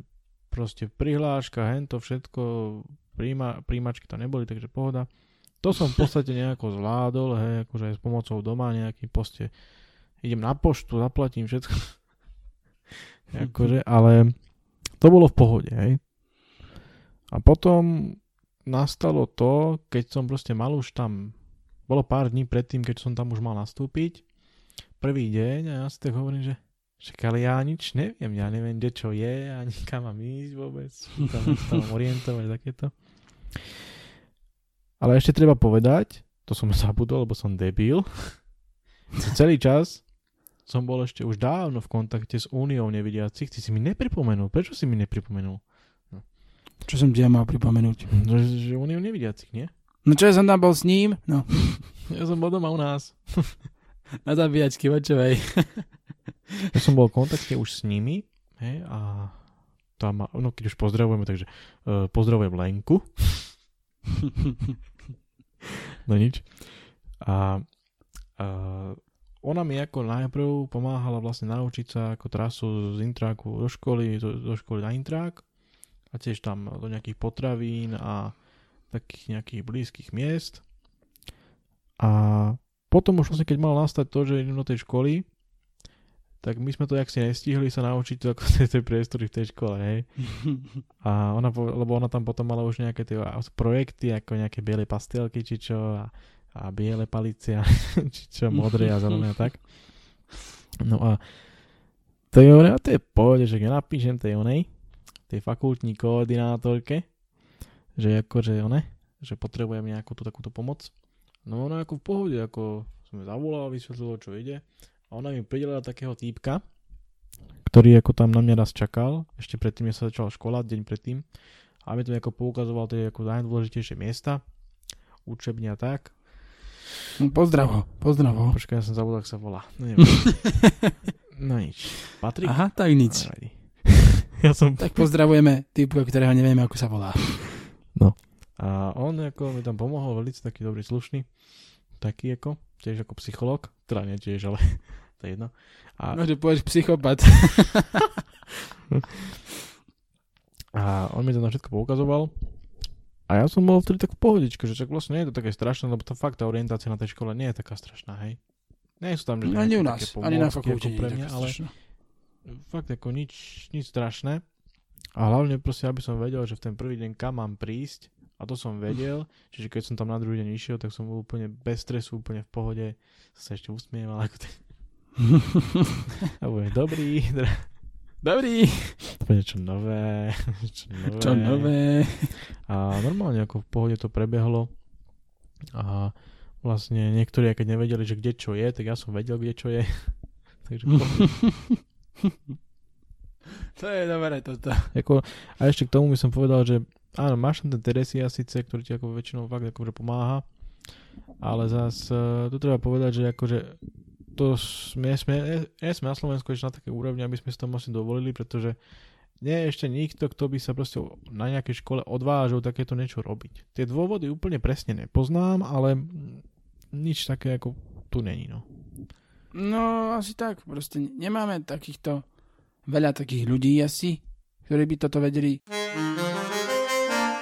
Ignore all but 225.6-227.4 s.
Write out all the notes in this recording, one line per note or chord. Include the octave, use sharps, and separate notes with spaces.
G#3
D#3
F3
G3
G#3
C4
C4
A#3 D4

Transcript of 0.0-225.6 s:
proste prihláška, hento všetko, príjma, príjmačky tam neboli, takže pohoda. To som v podstate nejako zvládol, hej, akože aj s pomocou doma nejaký poste idem na poštu, zaplatím všetko. akože, ale to bolo v pohode, hej. A potom nastalo to, keď som proste mal už tam, bolo pár dní predtým, keď som tam už mal nastúpiť, prvý deň a ja si tak hovorím, že však ale ja nič neviem, ja neviem, kde čo je, ani kam mám ísť vôbec, sa tam orientovať, takéto. Ale ešte treba povedať, to som zabudol, lebo som debil, celý čas som bol ešte už dávno v kontakte s Úniou nevidiacich. Ty si mi nepripomenul. Prečo si mi nepripomenul? Čo som ti ja mal pripomenúť? Že, že Úniu nevidiacich, nie? No čo, ja som tam bol s ním? No, Ja som bol doma u nás. na zabíjačky vočovej. Ja som bol v kontakte už s nimi. Hej, a tam, no keď už pozdravujeme, takže uh, pozdravujem Lenku. No nič. A uh, ona mi ako najprv pomáhala vlastne naučiť sa ako trasu z intráku do školy, do, do školy na intrák a tiež tam do nejakých potravín a takých nejakých blízkych miest. A potom už vlastne keď mal nastať to, že idem do tej školy, tak my sme to jak si nestihli sa naučiť to ako tej, priestory v tej škole, hej. A ona, lebo ona tam potom mala už nejaké tie projekty, ako nejaké biele pastelky, či čo, a, a biele palice, a či čo, modré a zelené a tak. No a to je, a to je pohode, že ja napíšem tej onej, tej fakultní koordinátorke, že akože one, že potrebujem nejakú tú takúto pomoc. No ona ako v pohode, ako som ju zavolal, vysvetlil, čo ide. A ona mi pridelila takého týpka, ktorý ako tam na mňa raz čakal, ešte predtým, než sa začala škola, deň predtým. A mi to ako poukazoval tie ako najdôležitejšie miesta, učebne a tak. No, pozdrav ho, pozdrav ho. Počkaj, ja som zabudol, ak sa volá. No, no nič. Patrik? Aha, tak nič. Nevadí. ja som... Tak pozdravujeme typu, ktorého nevieme, ako sa volá. A on ako mi tam pomohol, veľmi taký dobrý, slušný. Taký ako, tiež ako psychológ. Teda nie tiež, ale to je jedno. A, No, že povieš psychopat. a on mi to na všetko poukazoval. A ja som bol vtedy tak v pohodičke, že čak vlastne nie je to také strašné, lebo to fakt tá orientácia na tej škole nie je taká strašná, hej. Nie sú tam, že Ani nejaké u nás, ani na fakulte pre mňa, ale strašná. fakt ako nič, nič strašné. A hlavne proste, aby som vedel, že v ten prvý deň kam mám prísť, a to som vedel, čiže keď som tam na druhý deň išiel, tak som bol úplne bez stresu, úplne v pohode, som sa ešte usmieval, ako to... A budem dobrý, dra- Dobrý. to bude čo nové, čo nové. Čo nové. A normálne ako v pohode to prebehlo. A vlastne niektorí, keď nevedeli, že kde čo je, tak ja som vedel, kde čo je. Takže. To je dobré toto. Ako, a ešte k tomu by som povedal, že áno, máš tam ten Teresia síce, ktorý ti ako väčšinou fakt akože pomáha, ale zas uh, tu treba povedať, že akože to sme, sme, nie sme na Slovensku ešte na také úrovni, aby sme si to asi dovolili, pretože nie je ešte nikto, kto by sa proste na nejakej škole odvážil takéto niečo robiť. Tie dôvody úplne presne nepoznám, ale nič také ako tu není, no. No, asi tak. Proste nemáme takýchto veľa takých ľudí asi, ktorí by toto vedeli